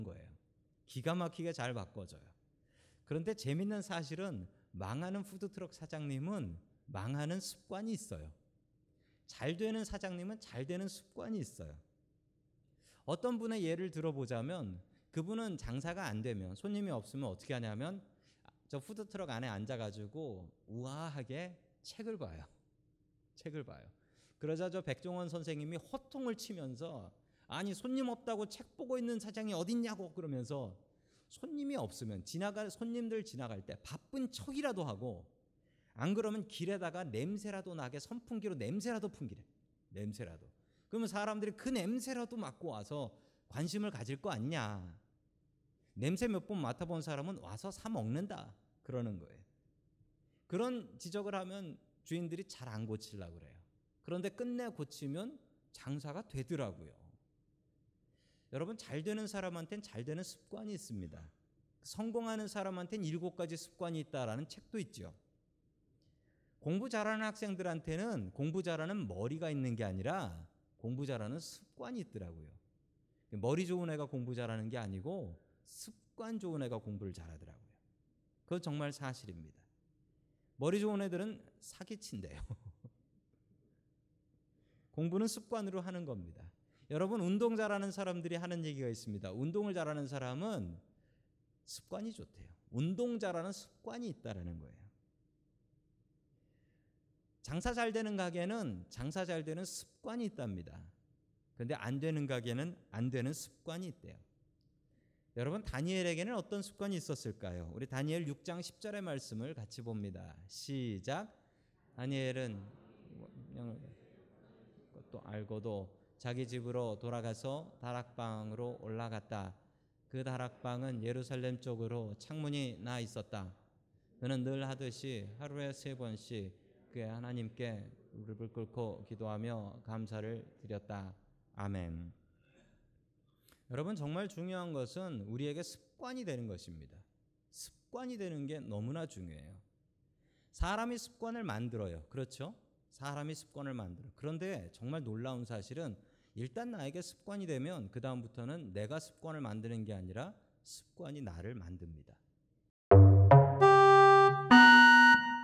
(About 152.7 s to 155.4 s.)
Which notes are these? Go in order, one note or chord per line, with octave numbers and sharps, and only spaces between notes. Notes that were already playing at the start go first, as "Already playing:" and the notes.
G2
C#3
G4
B3 A#5 F#6